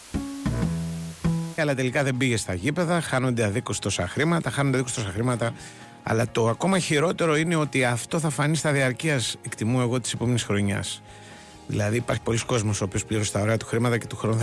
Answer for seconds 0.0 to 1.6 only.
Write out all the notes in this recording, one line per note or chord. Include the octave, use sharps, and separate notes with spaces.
C#4
A#1
E2
E3